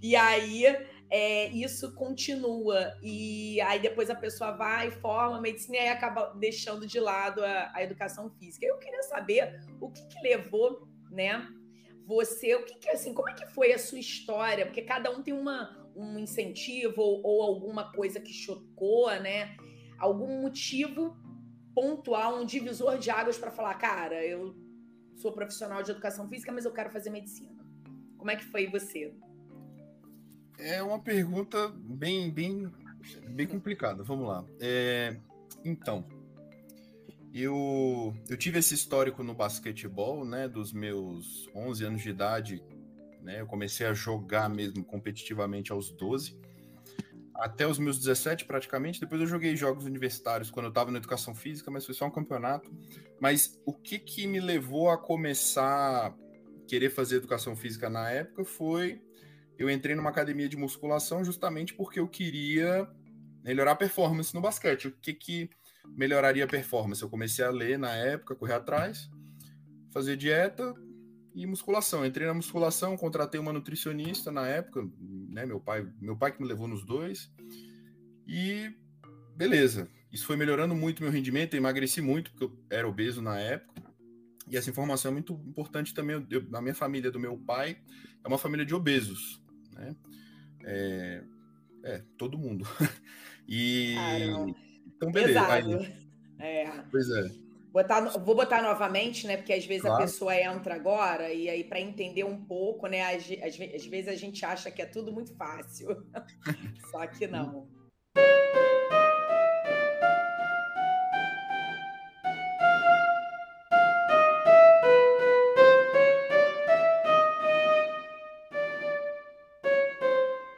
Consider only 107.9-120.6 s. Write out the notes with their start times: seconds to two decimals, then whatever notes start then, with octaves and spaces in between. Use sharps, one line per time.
108.16 C#5
108.54 C5
108.91 D#5
109.28 E5
109.65 D5
110.02 F5
110.39 F5
110.76 F#5
111.13 G5
111.50 G5
112.24 F#5
112.61 F5
113.72 F5
114.09 D#5
114.46 E5
114.83 B4
115.20 B4
115.57 C5
115.94 C#5
116.31 D5
116.68 E5
117.05 D#5
117.42 D#5
118.53 D5
119.64 C#5
120.01 C5